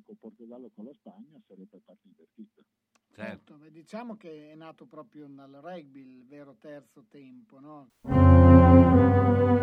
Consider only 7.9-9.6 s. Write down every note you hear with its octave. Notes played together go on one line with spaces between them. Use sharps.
F2 C#3 C4
G2 B3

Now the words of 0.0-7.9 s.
con il Portogallo, con la Spagna sarebbe parte divertita. Certo, beh, diciamo che è nato proprio dal rugby il vero terzo tempo, no?